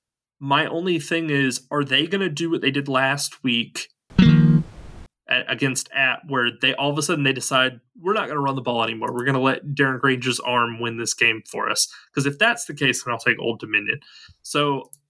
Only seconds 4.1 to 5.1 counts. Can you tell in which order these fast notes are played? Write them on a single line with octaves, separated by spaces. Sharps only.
F#3 A#3 D#3 F3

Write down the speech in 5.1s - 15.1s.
against App, where they all of a sudden they decide we're not going to run the ball anymore. We're going to let Darren Grainger's arm win this game for us. Because if that's the case, then I'll take Old Dominion. So